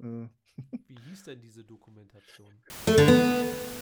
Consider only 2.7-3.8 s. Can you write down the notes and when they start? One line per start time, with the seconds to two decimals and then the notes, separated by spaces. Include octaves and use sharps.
2.87 A3
2.98 D3
3.08 B3